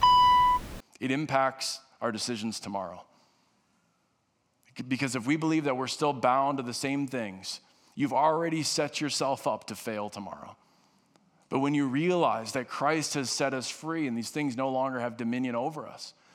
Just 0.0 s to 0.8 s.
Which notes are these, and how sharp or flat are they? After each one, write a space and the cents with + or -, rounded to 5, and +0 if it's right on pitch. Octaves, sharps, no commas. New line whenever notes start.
B5 +10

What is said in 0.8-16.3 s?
It impacts our decisions tomorrow. Because if we believe that we're still bound to the same things, you've already set yourself up to fail tomorrow. But when you realize that Christ has set us free and these things no longer have dominion over us,